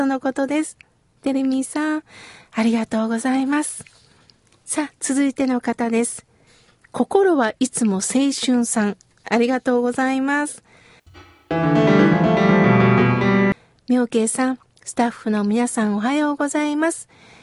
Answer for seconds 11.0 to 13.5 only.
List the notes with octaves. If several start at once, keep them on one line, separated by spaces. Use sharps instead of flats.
E3
D3
A3
G3
E3
F3
A3
G3
F3
B2
B2
B2
G3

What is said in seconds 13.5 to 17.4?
妙慶さん、スタッフの皆さんおはようございます。